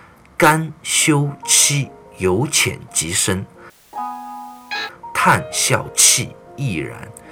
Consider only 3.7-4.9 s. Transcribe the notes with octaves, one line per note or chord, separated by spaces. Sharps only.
B3 G#5 A#5
A4 G#5